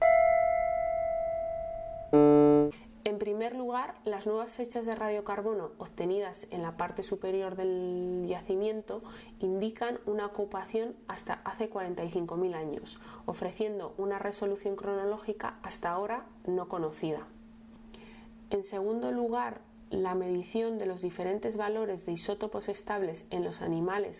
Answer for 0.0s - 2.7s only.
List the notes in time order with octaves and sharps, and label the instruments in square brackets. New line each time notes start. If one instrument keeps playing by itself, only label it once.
[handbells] E5 F5
[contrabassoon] D3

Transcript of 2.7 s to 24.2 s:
En primer lugar, las nuevas fechas de radiocarbono obtenidas en la parte superior del yacimiento indican una ocupación hasta hace 45.000 años, ofreciendo una resolución cronológica hasta ahora no conocida. En segundo lugar, la medición de los diferentes valores de isótopos estables en los animales